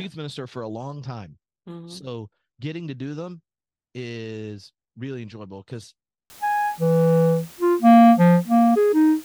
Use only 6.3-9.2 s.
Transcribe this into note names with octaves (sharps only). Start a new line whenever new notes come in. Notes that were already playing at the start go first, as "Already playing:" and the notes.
G#5
E3
F4
A#3
F3
A#3
G#4
D#4